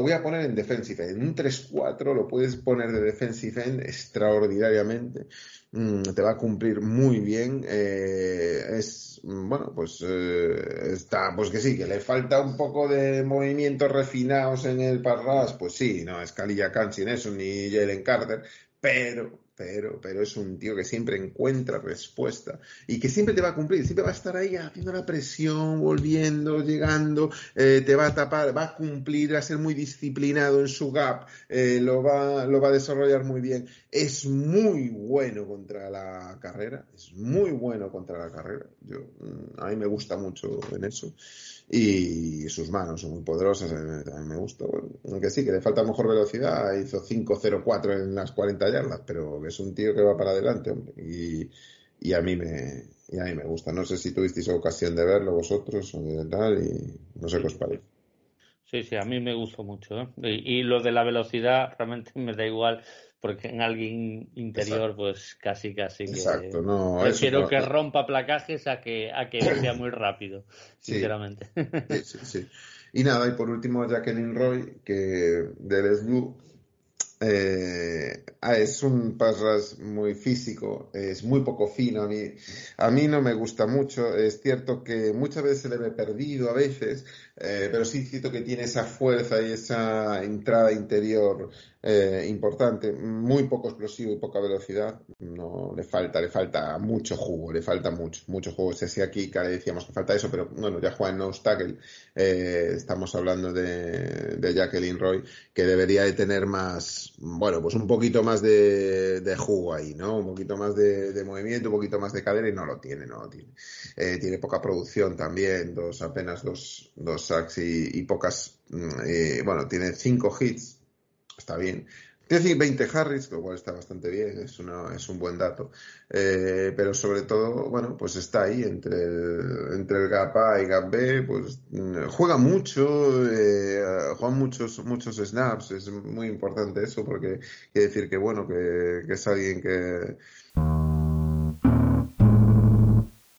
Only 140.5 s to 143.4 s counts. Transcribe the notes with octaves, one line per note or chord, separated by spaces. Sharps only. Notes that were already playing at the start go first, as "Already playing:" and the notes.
D#2
D#2 A#2 C4
D#1 A2 G#3